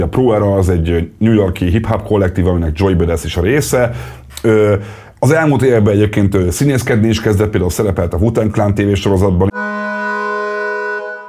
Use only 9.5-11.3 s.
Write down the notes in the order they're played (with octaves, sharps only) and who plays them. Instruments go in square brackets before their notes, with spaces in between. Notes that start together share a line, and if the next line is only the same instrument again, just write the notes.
[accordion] G#3 B4